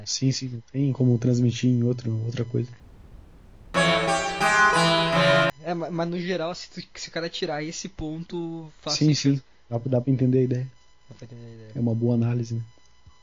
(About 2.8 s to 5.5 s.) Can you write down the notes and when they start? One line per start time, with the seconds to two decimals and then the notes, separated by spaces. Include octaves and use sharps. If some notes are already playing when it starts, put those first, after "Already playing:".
3.74 F2 E3 C#5
4.07 G4
4.40 G#3 G4
4.73 E3 B4
5.12 C#3 E3 F3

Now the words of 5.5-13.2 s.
É, ma- mas no geral, se, tu, se o cara tirar esse ponto, faz sim, sentido. sim. Dá, pra- dá pra entender a ideia. Dá pra entender a ideia. É uma boa análise, né?